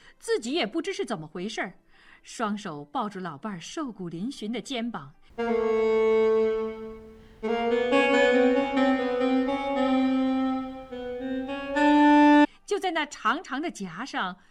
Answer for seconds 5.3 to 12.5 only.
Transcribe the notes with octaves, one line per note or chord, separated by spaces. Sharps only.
A#3
A3
A3
A#3
B3
C#4
B3
C4
C#4
C4
B3
C4
C#4
C4
B3
C4
C#4
D4